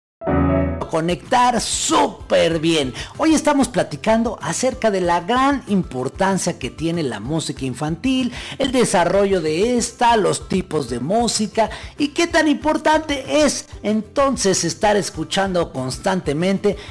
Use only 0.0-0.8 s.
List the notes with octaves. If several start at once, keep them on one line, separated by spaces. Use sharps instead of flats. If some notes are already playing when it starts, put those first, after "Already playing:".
E5
E2 C#3 F#3 D5 F#5
C#5 E5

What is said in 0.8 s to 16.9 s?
a conectar, súper bien. Hoy estamos platicando acerca de la gran importancia que tiene la música infantil, el desarrollo de esta, los tipos de música y qué tan importante es entonces estar escuchando constantemente